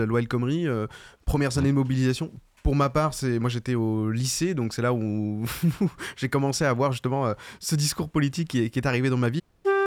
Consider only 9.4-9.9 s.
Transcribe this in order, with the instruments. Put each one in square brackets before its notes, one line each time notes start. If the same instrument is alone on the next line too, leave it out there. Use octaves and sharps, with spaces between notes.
[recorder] G4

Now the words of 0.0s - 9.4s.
de la loi El Khomri, euh, premières années de mobilisation. Pour ma part, c'est moi j'étais au lycée, donc c'est là où j'ai commencé à voir justement euh, ce discours politique qui est, arrivé dans ma vie.